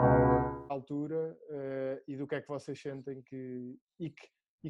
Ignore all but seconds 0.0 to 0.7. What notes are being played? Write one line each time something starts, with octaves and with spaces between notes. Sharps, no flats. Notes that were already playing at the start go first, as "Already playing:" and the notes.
Already playing: C#2 B2